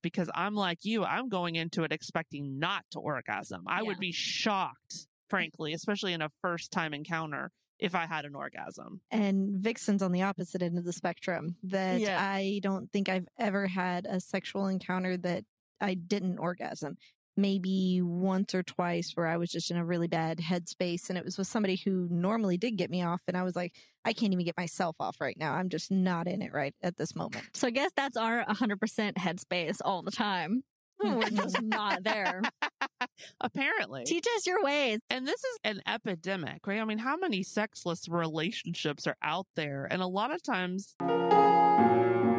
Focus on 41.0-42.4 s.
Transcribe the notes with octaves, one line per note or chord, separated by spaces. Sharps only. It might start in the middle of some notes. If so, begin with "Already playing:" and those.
Already playing: C#3 F3
A#4
C#3 F3 G#4
A#2 F#3
A#2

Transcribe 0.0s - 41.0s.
Because I'm like you, I'm going into it expecting not to orgasm. I Yeah. would be shocked, mm. frankly, especially in a first time encounter, if I had an orgasm. and Vixen's on the opposite end of the spectrum. That Yeah. I don't think I've ever had a sexual encounter that I didn't orgasm. Maybe once or twice where I was just in a really bad headspace and it was with somebody who normally did get me off. And I was like, I can't even get myself off right now. I'm just not in it right at this moment. so I guess that's our 100% headspace all the time. We're just not there. Apparently. Teach us your ways. And this is an epidemic, right? I mean, how many sexless relationships are out there? And a lot of times